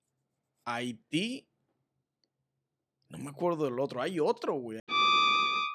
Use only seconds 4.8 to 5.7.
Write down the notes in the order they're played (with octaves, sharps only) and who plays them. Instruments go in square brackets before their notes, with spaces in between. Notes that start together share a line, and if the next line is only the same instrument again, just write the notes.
[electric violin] D6 D#6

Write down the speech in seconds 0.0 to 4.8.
Haití. No me acuerdo del otro. Hay otro, güey.